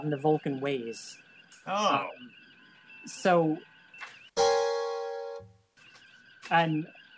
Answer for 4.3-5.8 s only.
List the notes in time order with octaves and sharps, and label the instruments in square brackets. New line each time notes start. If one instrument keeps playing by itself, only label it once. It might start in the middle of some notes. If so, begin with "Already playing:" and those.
[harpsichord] C#4 A#4 C#5 G5 G#5 C6